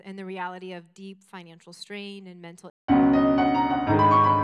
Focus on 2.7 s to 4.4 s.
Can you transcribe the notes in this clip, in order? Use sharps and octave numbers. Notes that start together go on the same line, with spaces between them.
C#2 B2 F#3 F#5
D#5
F#5
A#5
F#5
G#2 D#3 G#3 A#5
B5
C#6
B5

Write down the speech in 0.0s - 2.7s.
and the reality of deep financial strain and mental